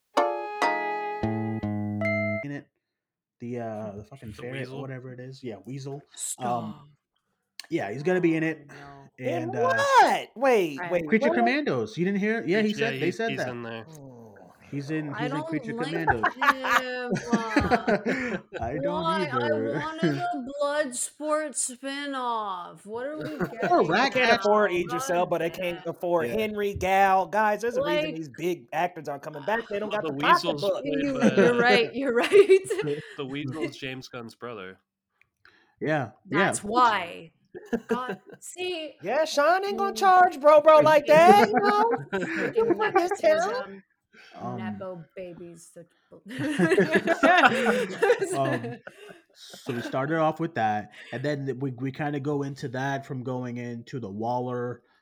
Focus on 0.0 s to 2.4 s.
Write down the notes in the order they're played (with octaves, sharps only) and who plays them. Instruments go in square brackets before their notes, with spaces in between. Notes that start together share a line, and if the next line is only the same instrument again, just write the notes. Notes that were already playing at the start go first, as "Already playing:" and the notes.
[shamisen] F4 A4 D5 [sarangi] G#4
[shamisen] F3 A3 D#4 [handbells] B6
[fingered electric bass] A2
G#2
[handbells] E5 C7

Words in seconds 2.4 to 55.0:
in it? The uh, the fucking The ferret weasel? or whatever it is. Yeah, weasel. Stop. Um, yeah, he's gonna be in it. No. And And uh, what? Wait, wait. Creature what? Commandos. You didn't hear? Yeah, he said they he- said he's in. Oh, He's in. I in don't Creature like Commandos. him. uh, I don't Why? either. I wanted a Bloodsport spin-off. What are we getting? Oh, I can't Catch- afford now? Idris Elba. but I can't afford Yeah. Henry Gal. Guys, there's a reason these big actors aren't coming back. They don't Well, got the, the Weasel's played You, by- you're right. You're right. The Weasel's James Gunn's brother. Yeah, That's yeah. why. God, see, Yeah, Sean ain't gonna charge bro, bro like that. You know? You want this town? nepotism, Um, nepo babies. Um, so we started off with that, and then we we kind of go into that from going into the Waller,